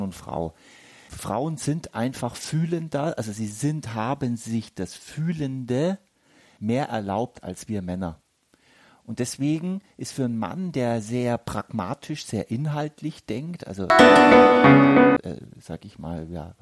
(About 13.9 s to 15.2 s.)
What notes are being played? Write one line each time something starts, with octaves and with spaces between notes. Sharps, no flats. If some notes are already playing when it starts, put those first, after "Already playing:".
Already playing: E4 F#4
B3 D4
D4
B3
C#3
B3